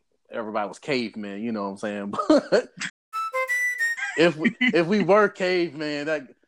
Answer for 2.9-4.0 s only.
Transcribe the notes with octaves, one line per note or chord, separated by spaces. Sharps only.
E6
C5
B6
A#6